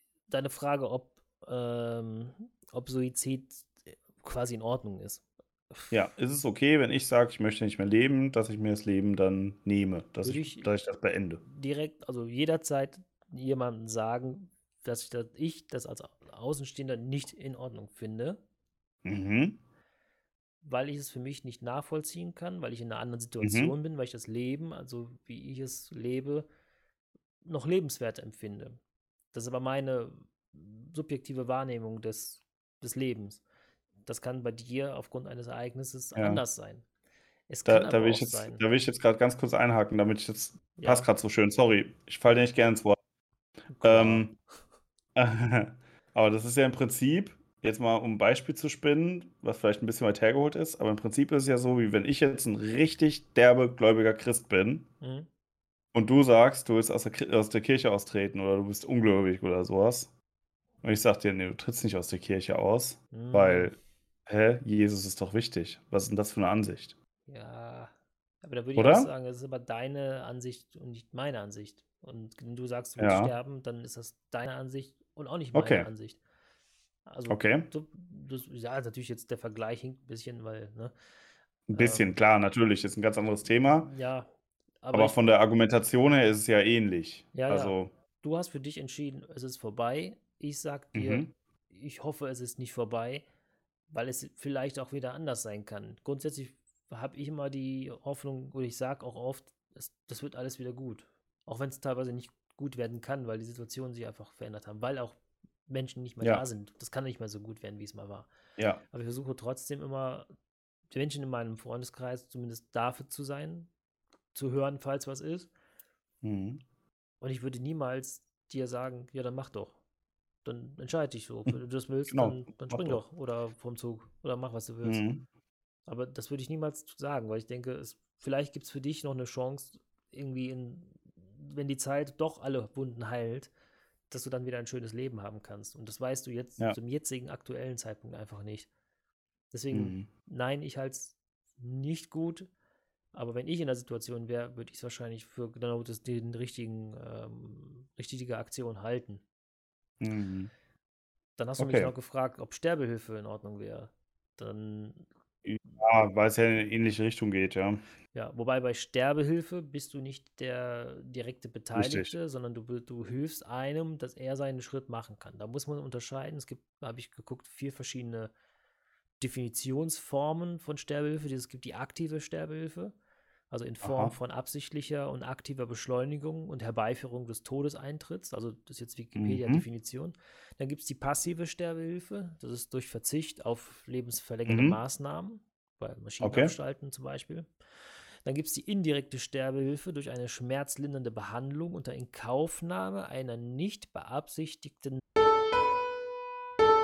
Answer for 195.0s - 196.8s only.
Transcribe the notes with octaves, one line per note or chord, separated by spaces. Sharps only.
A4
B4
A4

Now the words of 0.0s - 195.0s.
deine Frage, ob, ähm, ob Suizid quasi in Ordnung ist. Ja, ist es okay, wenn ich sage, ich möchte nicht mehr leben, dass ich mir das Leben dann nehme, dass, ich, ich, dass ich das beende? Direkt, also jederzeit jemandem sagen, dass ich das, ich das als Außenstehender nicht in Ordnung finde. Mhm. Weil ich es für mich nicht nachvollziehen kann, weil ich in einer anderen Situation mhm. bin, weil ich das Leben, also wie ich es lebe, noch lebenswert empfinde. Das ist aber meine subjektive Wahrnehmung des, des Lebens. Das kann bei dir aufgrund eines Ereignisses ja. anders sein. Es da, da, will ich jetzt, sein. da will ich jetzt gerade ganz kurz einhaken, damit ich jetzt. Ja. Passt gerade so schön, sorry. Ich falle dir nicht gerne ins Wort. Ähm, aber das ist ja im Prinzip, jetzt mal um ein Beispiel zu spinnen, was vielleicht ein bisschen weit hergeholt ist, aber im Prinzip ist es ja so, wie wenn ich jetzt ein richtig derbe gläubiger Christ bin mhm. und du sagst, du willst aus der, aus der Kirche austreten oder du bist ungläubig oder sowas. Und ich sag dir, nee, du trittst nicht aus der Kirche aus, mhm. weil, hä, Jesus ist doch wichtig. Was ist denn das für eine Ansicht? Ja, aber da würde ich auch sagen, das ist aber deine Ansicht und nicht meine Ansicht. Und wenn du sagst, du willst ja. sterben, dann ist das deine Ansicht und auch nicht meine okay. Ansicht. Also, okay. Du, das, ja, natürlich jetzt der Vergleich hinkt ein bisschen, weil, ne? Ein bisschen, ähm, klar, natürlich, ist ein ganz anderes Thema. Ja. Aber, aber ich, von der Argumentation her ist es ja ähnlich. Ja, also, ja. Du hast für dich entschieden, es ist vorbei. Ich sag dir, mhm. ich hoffe, es ist nicht vorbei, weil es vielleicht auch wieder anders sein kann. Grundsätzlich habe ich immer die Hoffnung, oder ich sage auch oft, es, das wird alles wieder gut. Auch wenn es teilweise nicht gut werden kann, weil die Situationen sich einfach verändert haben, weil auch Menschen nicht mehr ja. da sind. Das kann nicht mehr so gut werden, wie es mal war. Ja. Aber ich versuche trotzdem immer, die Menschen in meinem Freundeskreis zumindest dafür zu sein, zu hören, falls was ist. Mhm. Und ich würde niemals dir sagen, ja, dann mach doch. Dann entscheide dich so. Wenn du das willst, genau. dann, dann spring doch. doch. Oder vom Zug. Oder mach, was du willst. Mhm. Aber das würde ich niemals sagen, weil ich denke, es, vielleicht gibt es für dich noch eine Chance, irgendwie in wenn die Zeit doch alle Wunden heilt, dass du dann wieder ein schönes Leben haben kannst. Und das weißt du jetzt ja. zum jetzigen aktuellen Zeitpunkt einfach nicht. Deswegen, mhm. nein, ich halte es nicht gut. Aber wenn ich in der Situation wäre, würde ich es wahrscheinlich für genau das, den richtigen, ähm, richtige Aktion halten. Mhm. Dann hast du okay. mich noch gefragt, ob Sterbehilfe in Ordnung wäre. Dann ja, weil es ja in eine ähnliche Richtung geht, ja. Ja, wobei bei Sterbehilfe bist du nicht der direkte Beteiligte, Richtig. sondern du, du hilfst einem, dass er seinen Schritt machen kann. Da muss man unterscheiden. Es gibt, habe ich geguckt, vier verschiedene Definitionsformen von Sterbehilfe. Es gibt die aktive Sterbehilfe, also in Form Aha. von absichtlicher und aktiver Beschleunigung und Herbeiführung des Todeseintritts. Also das ist jetzt Wikipedia-Definition. Mhm. Dann gibt es die passive Sterbehilfe. Das ist durch Verzicht auf lebensverlängernde mhm. Maßnahmen, bei Maschinenanstalten okay. zum Beispiel. Dann gibt es die indirekte Sterbehilfe durch eine schmerzlindernde Behandlung unter Inkaufnahme einer nicht beabsichtigten